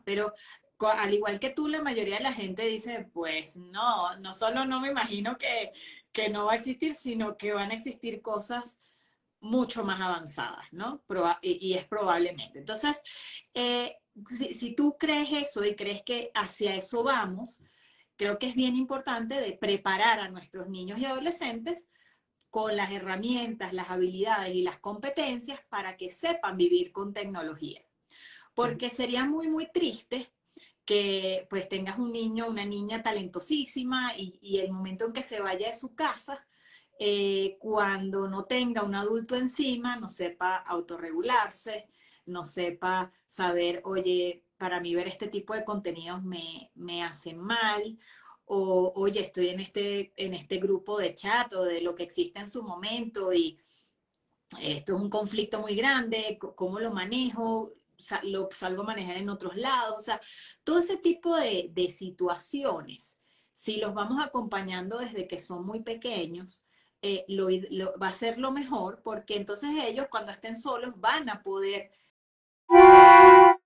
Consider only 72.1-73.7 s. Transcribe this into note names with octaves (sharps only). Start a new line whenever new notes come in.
F4 F#4 G5 B5